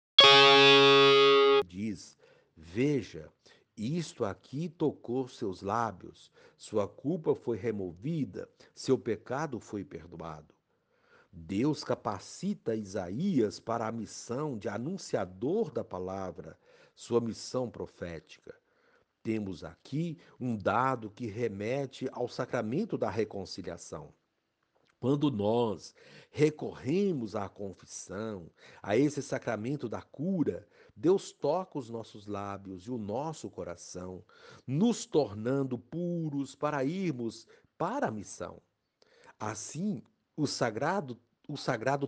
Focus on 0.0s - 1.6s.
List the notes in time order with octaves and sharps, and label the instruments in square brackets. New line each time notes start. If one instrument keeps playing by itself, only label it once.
[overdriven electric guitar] G#4 C#5